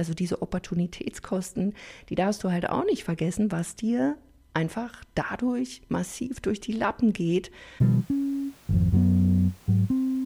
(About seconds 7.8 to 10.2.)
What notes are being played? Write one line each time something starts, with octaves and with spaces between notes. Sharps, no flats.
B2 D#3 F3 G3
C#4
G#1 F2
F#2 F#3 G#3 B3
G#2 F#3
C4